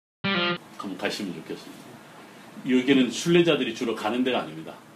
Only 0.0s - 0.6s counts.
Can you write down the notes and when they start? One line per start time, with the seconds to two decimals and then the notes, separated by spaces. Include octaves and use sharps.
0.25 G3
0.34 F3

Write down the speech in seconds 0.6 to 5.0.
한번 가시면 좋겠습니다. 여기는 순례자들이 주로 가는 데가 아닙니다.